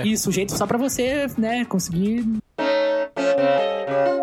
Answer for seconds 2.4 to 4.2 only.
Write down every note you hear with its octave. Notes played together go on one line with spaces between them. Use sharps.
A3 C#4 D#4
F3 A3 C#4
C#3 C4
G3 A4 D#5
C#3 G4
F4